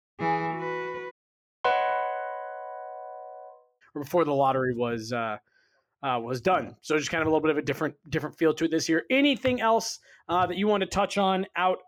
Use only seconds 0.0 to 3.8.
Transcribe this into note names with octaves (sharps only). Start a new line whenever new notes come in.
E3 G#4
F#4 B4
B4 C#5 D#5 F#5 B5 C6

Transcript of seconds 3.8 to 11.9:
or before the lottery was. Uh, uh, was done. So just kind of a little bit of a different different feel to it this year. Anything else uh, that you want to touch on out